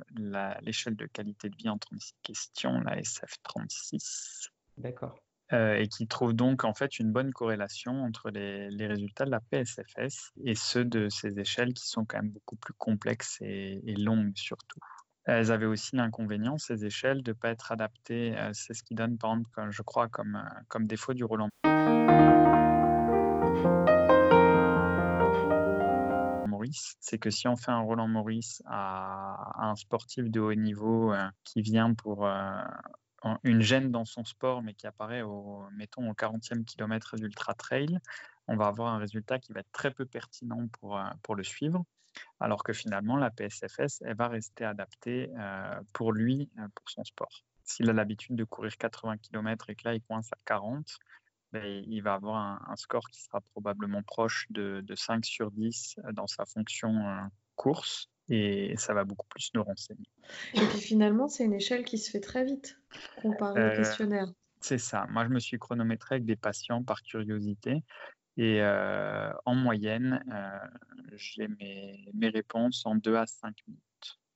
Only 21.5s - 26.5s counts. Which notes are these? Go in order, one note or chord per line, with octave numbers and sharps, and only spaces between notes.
D#3 D#4
A#3
D#2 F4
D#4
D#2 F4
D#4
A#3 F4
D#4
F4
A#3
A#4
G4
D#3
F2 A#4
F3 C5
F2 D#5
D#4 C5
F2 A#4
F2
F2
F3
G3 A#4
G2
D#5
G3
F5
C4
C4 F5